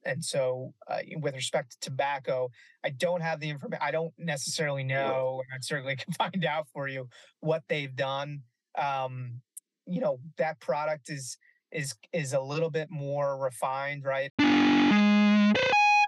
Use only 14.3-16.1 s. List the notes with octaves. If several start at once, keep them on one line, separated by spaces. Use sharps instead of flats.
B3 D4
G#3
B4 C5
G#5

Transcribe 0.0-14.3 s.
And so, uh, with respect to tobacco, I don't have the information. I don't necessarily know, and I certainly can find out for you what they've done. Um, you know, that product is is is a little bit more refined, right?